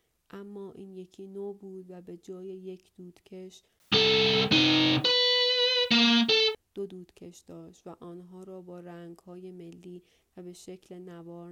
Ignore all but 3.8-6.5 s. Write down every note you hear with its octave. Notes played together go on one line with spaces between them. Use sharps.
C2 A4
C3 D#4
B4
A#3
A4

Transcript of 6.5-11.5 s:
دو دودکش داشت و آنها را با رنگهای ملی و به شکل نوار